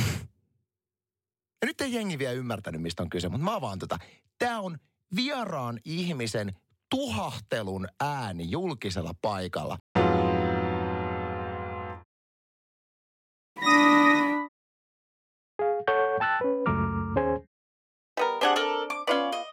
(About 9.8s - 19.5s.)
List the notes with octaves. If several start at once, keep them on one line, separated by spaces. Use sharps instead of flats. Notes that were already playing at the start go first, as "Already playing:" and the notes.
F2 G#2 F#3 B3 F4
D4 B5 D#6 A#6
G#4 F5
A4 C#5 F#5 C#6 G6
G5 A5 E6 F#6 A6
C#4 B4
C#2 F#2 A3 A#5 D6 F6
D#2 C#4 G#4 C5 G#5
G3 B3 A#4
C4 D4 G4 G#4 F#5
A4 A#4 D5
D6
B3 C#4 F4 D5 F5
D#5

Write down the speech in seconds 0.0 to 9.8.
Ja nyt ei jengi vielä ymmärtänyt, mistä on kyse, mutta mä avaan tätä. Tämä on vieraan ihmisen tuhahtelun ääni julkisella paikalla.